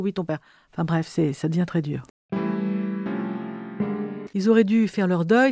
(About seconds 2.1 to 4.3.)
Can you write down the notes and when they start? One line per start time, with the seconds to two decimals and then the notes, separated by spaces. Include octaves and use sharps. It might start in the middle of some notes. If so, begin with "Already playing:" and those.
2.32 E3 G3 A3 C#4 E4
3.06 C3 F3 A3 C#4 E4
3.80 D3 G3 G#3 A#3